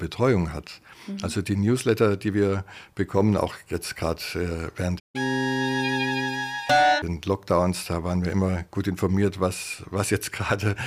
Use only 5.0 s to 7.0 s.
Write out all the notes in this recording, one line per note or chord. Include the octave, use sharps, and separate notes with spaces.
C3 G#5 A#5
D4 D#4 F#5 G#5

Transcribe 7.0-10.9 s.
den Lockdowns, da waren wir immer gut informiert, was, was jetzt gerade